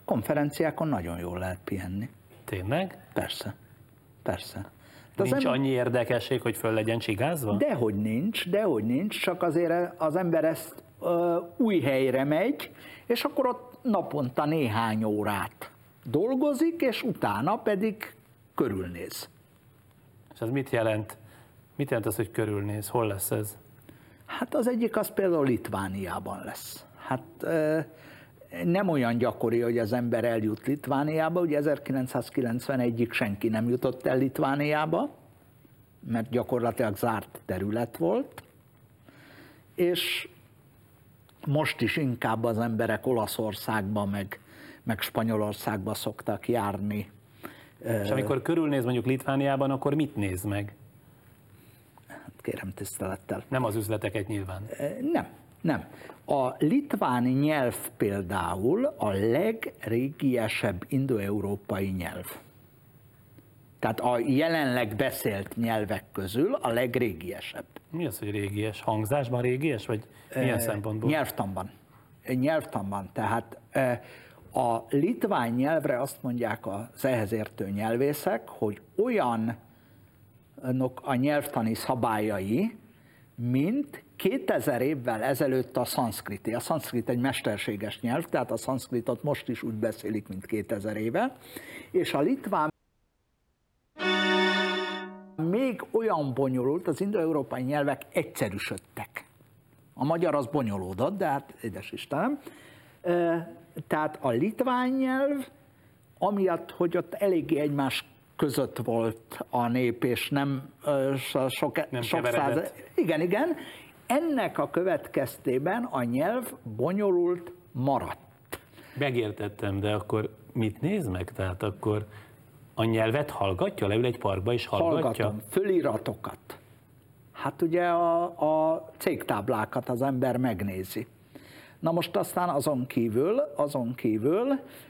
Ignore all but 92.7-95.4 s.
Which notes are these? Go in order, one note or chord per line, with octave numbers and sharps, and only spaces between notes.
G3 D#4 F#4 A#5 A6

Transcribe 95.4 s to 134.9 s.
még olyan bonyolult, az indoeurópai nyelvek egyszerűsödtek. A magyar az bonyolódott, de hát édes Istenem. Tehát a litván nyelv, amiatt, hogy ott eléggé egymás között volt a nép, és nem sok, nem sok száz... Igen, igen. Ennek a következtében a nyelv bonyolult maradt. Megértettem, de akkor mit néz meg? Tehát akkor a nyelvet hallgatja? Leül egy parkba és hallgatja? Hallgatom, föliratokat. Hát ugye a, a cégtáblákat az ember megnézi. Na most aztán azon kívül, azon kívül